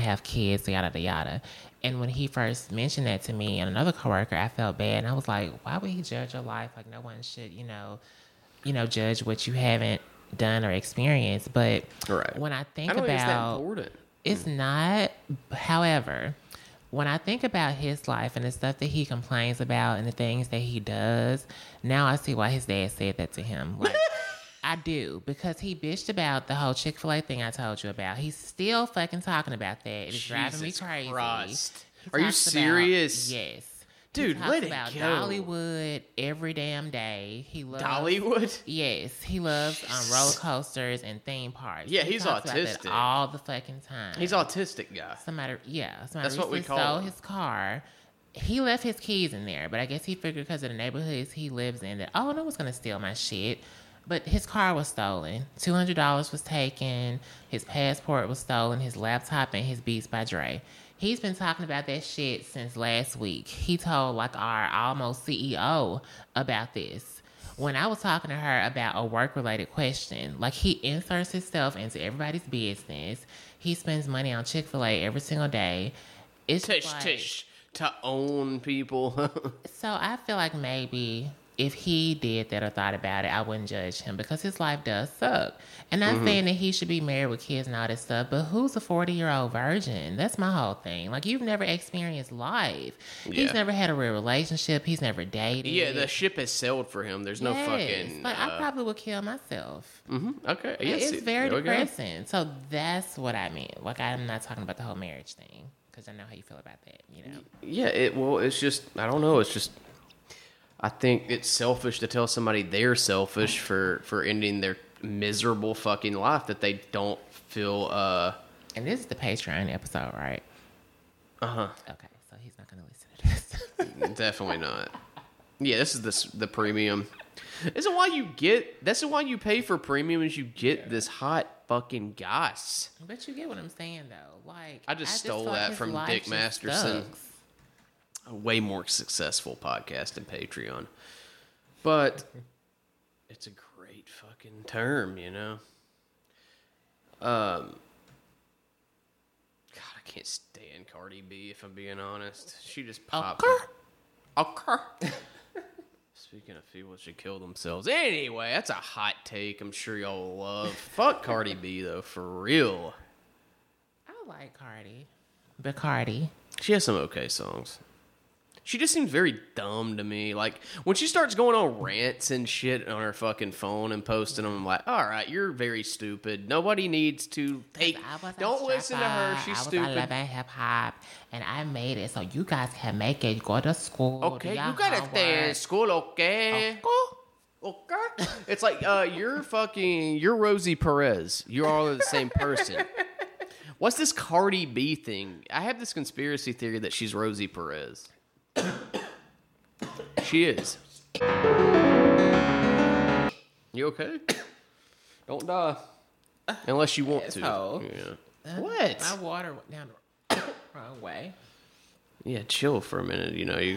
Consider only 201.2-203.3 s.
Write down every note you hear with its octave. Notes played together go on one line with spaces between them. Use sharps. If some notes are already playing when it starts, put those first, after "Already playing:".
Already playing: G#1 B4
F#2
D3 A4
G#4
F#3 F#4
G#4
G#1 E4
C#4
F#2 B3
D3 C#4
F#3
D2
C#3
G#3 B3
D4
D2
C#3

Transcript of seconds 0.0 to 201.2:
have kids. Yada yada yada." And when he first mentioned that to me and another coworker, I felt bad, and I was like, "Why would he judge your life? Like no one should, you know, you know, judge what you haven't done or experienced." But Right. when I think I about it's it's not. However, when I think about his life and the stuff that he complains about and the things that he does, now I see why his dad said that to him. Like, I do because he bitched about the whole Chick Fil A thing I told you about. He's still fucking talking about that. It's driving me crazy. Are you talks about- serious? yes. Dude, he talks let it about go. Dollywood every damn day. He loves Dollywood? Yes, he loves um, roller coasters and theme parks. Yeah, He he's talks about that autistic. all the fucking time. He's autistic guy. Somebody, yeah, somebody That's what we call stole him. his car. He left his keys in there, but I guess he figured because of the neighborhoods he lives in that oh no one's gonna steal my shit. But his car was stolen. Two hundred dollars was taken. His passport was stolen. His laptop and his Beats by Dre. He's been talking about that shit since last week. He told like our almost CEO about this when I was talking to her about a work related question, like he inserts himself into everybody's business. He spends money on Chick fil A every single day. It's Tish, like. To own people. So I feel like maybe if he did that or thought about it, I wouldn't judge him because his life does suck. And Mm-hmm. saying that he should be married with kids and all this stuff, but who's a 40 year old virgin? That's my whole thing. Like, you've never experienced life. Yeah. He's never had a real relationship. He's never dated. yeah, the ship has sailed for him. There's no Yes. fucking. Like, I uh, probably would kill myself. okay. Yes, it's very depressing. So that's what I mean. Like I'm not talking about the whole marriage thing because I know how you feel about that. You know, Yeah, it well, it's just I don't know. It's just I think it's selfish to tell somebody they're selfish for for ending their miserable fucking life that they don't feel. uh and this is the Patreon episode, right? Uh huh. Okay, so he's not going to listen to this. Definitely not. Yeah, this is the the premium. This is why you get. This is why you pay for premium. Is you get this hot fucking gas. but you get what I'm saying, though. Like I just stole feel like that from Dick Masterson. sucks. A way more successful podcast than Patreon. But it's a great fucking term, you know. Um God, I can't stand Cardi B if I'm being honest. She just popped. Okay. Speaking of people that should kill themselves. Anyway, that's a hot take I'm sure y'all will love. Fuck Cardi B though, for real. I like Cardi, but Cardi. She has some okay songs. She just seems very dumb to me. Like when she starts going on rants and shit on her fucking phone and posting them, I'm like, all right, you're very stupid. Nobody needs to take. I Don't listen to her. She's I was stupid. loving hip hop, and I made it so you guys can make it. Go to school. Okay, you gotta stay in school, okay? Okay. It's like uh, you're fucking you're Rosie Perez. You're all the same person. What's this Cardi B thing? I have this conspiracy theory that she's Rosie Perez. She is.